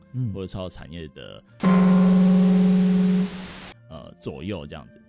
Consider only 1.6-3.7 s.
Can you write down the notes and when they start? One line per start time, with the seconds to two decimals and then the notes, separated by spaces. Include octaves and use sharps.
1.63 E3 F#3 G#3 C6